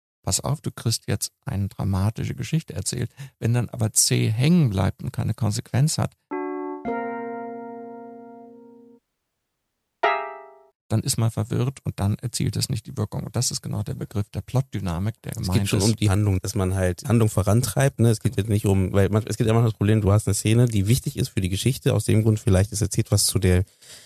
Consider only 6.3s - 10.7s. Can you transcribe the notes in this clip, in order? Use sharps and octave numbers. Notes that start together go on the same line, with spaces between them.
D4 F#4
A#3 C4 A#4 F5
G4 G#4 E5 F5 A#5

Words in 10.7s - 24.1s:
dann ist man verwirrt und dann erzielt es nicht die Wirkung. Und das ist genau der Begriff der Plotdynamik, der gemeint ist. Es geht schon ist. um die Handlung, dass man halt Handlung vorantreibt. Ne? Es geht jetzt nicht um, weil man, es geht immer noch das Problem, du hast eine Szene, die wichtig ist für die Geschichte. Aus dem Grund vielleicht ist erzählt was zu der,